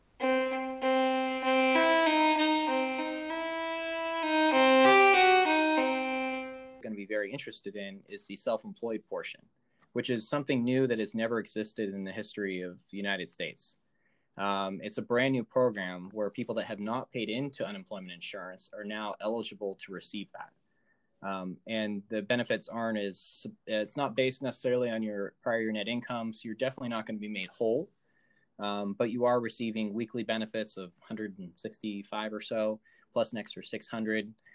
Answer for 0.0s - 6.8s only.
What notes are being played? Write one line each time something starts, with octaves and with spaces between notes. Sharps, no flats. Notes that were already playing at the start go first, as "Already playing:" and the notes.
C4
C4
C4
E4
D#4
D#4
C4
D#4
E4
D#4
C4
G4
F#4
D#4
C4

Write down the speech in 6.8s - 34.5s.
going to be very interested in, is the self-employed portion, which is something new that has never existed in the history of the United States. Um, it's a brand new program where people that have not paid into unemployment insurance are now eligible to receive that. Um, and the benefits aren't as it's not based necessarily on your prior net income, so you're definitely not going to be made whole. Um, but you are receiving weekly benefits of 165 or so, plus an extra 600.